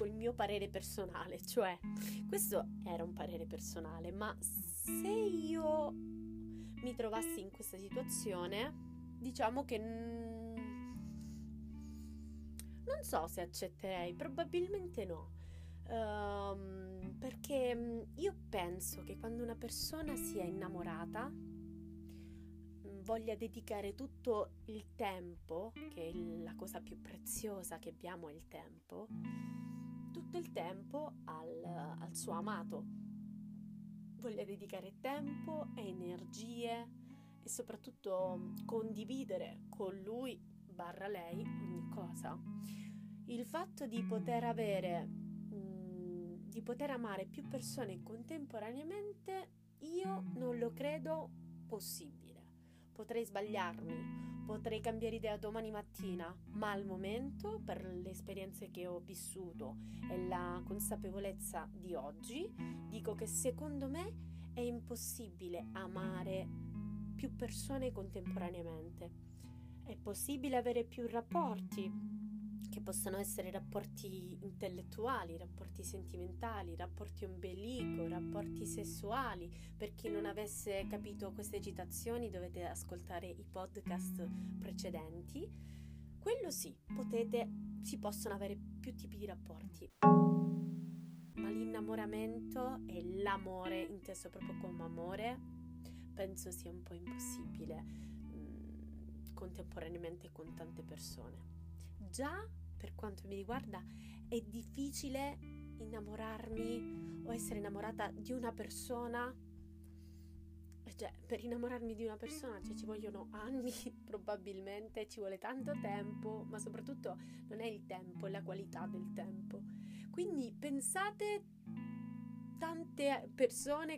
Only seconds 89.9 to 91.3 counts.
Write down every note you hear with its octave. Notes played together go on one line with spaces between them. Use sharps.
E3 F#3 B3 G#4 G#5 C#6